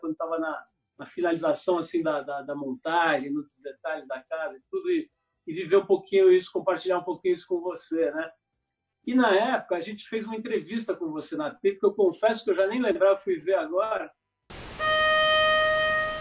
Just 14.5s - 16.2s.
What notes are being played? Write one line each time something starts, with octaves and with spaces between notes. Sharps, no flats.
D#5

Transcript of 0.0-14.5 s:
quando estava na, na, finalização assim da, da, da, montagem, nos detalhes da casa e tudo, e, e, viver um pouquinho isso, compartilhar um pouquinho isso com você, né? E na época a gente fez uma entrevista com você na TV, que eu confesso que eu já nem lembrava, fui ver agora,